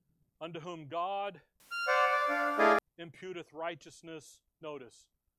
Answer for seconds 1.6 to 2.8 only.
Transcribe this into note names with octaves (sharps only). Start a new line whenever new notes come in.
F6
C5 D5 F#5
D5
D4 F5
A3 E4 G#4 D5 D#5 F5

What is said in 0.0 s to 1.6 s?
unto whom God